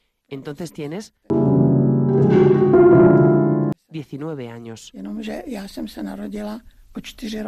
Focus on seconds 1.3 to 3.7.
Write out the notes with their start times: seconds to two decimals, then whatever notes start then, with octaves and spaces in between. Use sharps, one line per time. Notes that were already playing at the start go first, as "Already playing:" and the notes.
Already playing: F#2 C#3 E3 G3 A#3 D4 E4 G#4
1.45 F#2 C#3 E3 G3 A#3
2.09 G4
2.18 D3 F3 G#3 G#4
2.32 F#4
2.36 G4
2.54 F#4
2.73 F4
2.91 D3 F3 G#3 E4